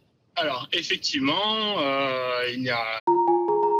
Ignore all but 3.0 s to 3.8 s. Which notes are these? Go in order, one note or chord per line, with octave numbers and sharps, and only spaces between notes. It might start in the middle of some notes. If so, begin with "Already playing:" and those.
F4 A#5
F4 G#5
G#4 A#5
A#5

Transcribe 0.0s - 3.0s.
Alors, effectivement, euh, il n'y a,